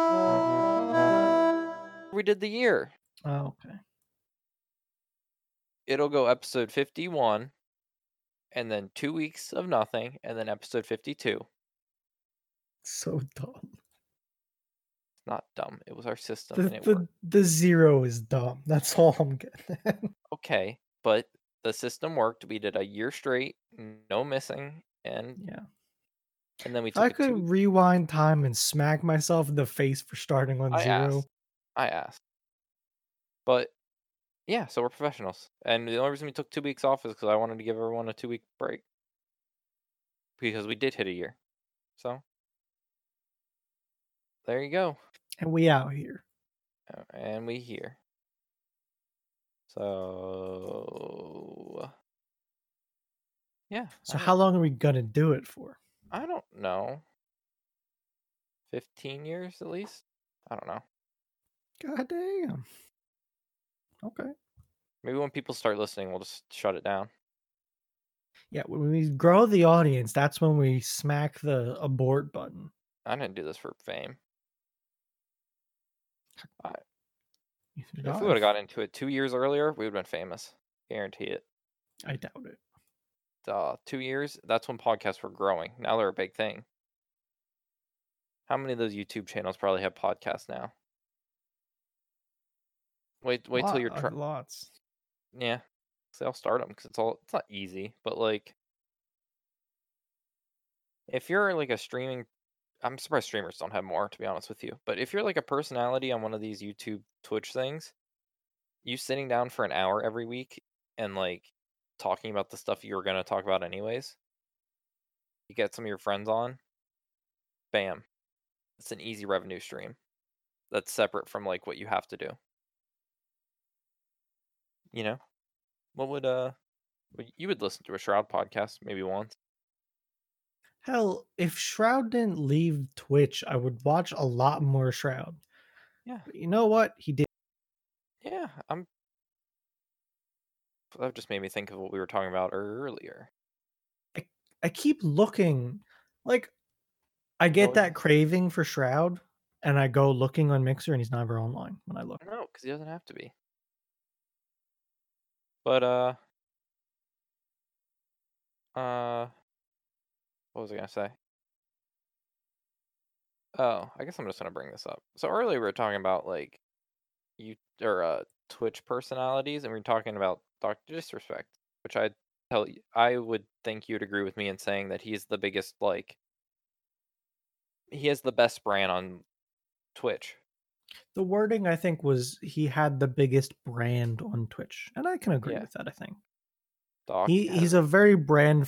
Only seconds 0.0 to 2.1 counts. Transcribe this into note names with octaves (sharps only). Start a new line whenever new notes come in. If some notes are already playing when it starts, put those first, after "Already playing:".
Already playing: E4
F#3
B2
B2
G3
A#3
B2 E4
G3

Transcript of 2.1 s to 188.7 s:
we did the year. Oh, okay. It'll go episode 51 and then two weeks of nothing and then episode 52 So dumb. not dumb it was our system The, and it the, the zero is dumb. That's all I'm getting okay but the system worked we did a year straight no missing and yeah. and then we I could two rewind time and smack myself in the face for starting on I zero. asked. i asked but yeah so we're professionals and the only reason we took two weeks off is because i wanted to give everyone a two week break because we did hit a year so there you go And we out here. And we here. So yeah. So how long are we gonna do it for? I don't know. Fifteen years at least. I don't know. God damn. Okay. Maybe when people start listening, we'll just shut it down. Yeah, when we grow the audience, that's when we smack the abort button. I didn't do this for fame. Should If we would have got into it two years earlier, we would have been famous. Guarantee it. I doubt it. Uh, two years. That's when podcasts were growing. Now they're a big thing. How many of those YouTube channels probably have podcasts now? Wait, wait till Lot- you're uh, try- lots. Yeah, so I'll start them because it's all it's not easy, but like if you're like a streaming, I'm surprised streamers don't have more to be honest with you. But if you're like a personality on one of these YouTube, Twitch things, you sitting down for an hour every week and like talking about the stuff you were gonna talk about anyways, you get some of your friends on, bam, it's an easy revenue stream that's separate from like what you have to do. You know, what would uh, you would listen to a Shroud podcast maybe once. Hell, if Shroud didn't leave Twitch, I would watch a lot more Shroud. Yeah. But you know what? He did. Yeah, I'm. That just made me think of what we were talking about earlier. I I keep looking. Like, I get Oh, that craving for Shroud, and I go looking on Mixer, and he's never online when I look. No, because he doesn't have to be. But uh, uh, what was I gonna say? Oh, I guess I'm just gonna bring this up. So earlier we were talking about like you or uh Twitch personalities, and we were talking about Doctor Disrespect, which I tell you, I would think you'd agree with me in saying that he's the biggest like he has the best brand on Twitch. The wording I think was he had the biggest brand on Twitch, and I can agree Yeah. with that. I think Doc he, he's a very brand